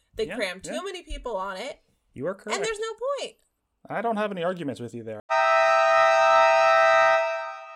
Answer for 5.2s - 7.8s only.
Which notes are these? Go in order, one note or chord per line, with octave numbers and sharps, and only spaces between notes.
E5 G5 A#5 D#6 E6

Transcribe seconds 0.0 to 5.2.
They Yeah, cram too yeah. many people on it, You are correct. and there's no point. I don't have any arguments with you there.